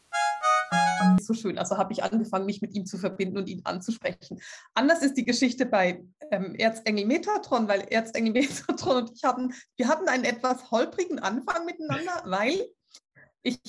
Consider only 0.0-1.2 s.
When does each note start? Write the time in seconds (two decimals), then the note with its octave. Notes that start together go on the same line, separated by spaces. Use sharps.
0.14 F5 G#5
0.42 D#5 F#5
0.72 F3 F5 G#5
0.86 F#5
0.96 F#3 G#5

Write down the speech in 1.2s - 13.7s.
so schön. Also habe ich angefangen, mich mit ihm zu verbinden und ihn anzusprechen. Anders ist die Geschichte bei ähm, Erzengel Metatron, weil Erzengel Metatron und ich hatten, wir hatten einen etwas holprigen Anfang miteinander, weil ich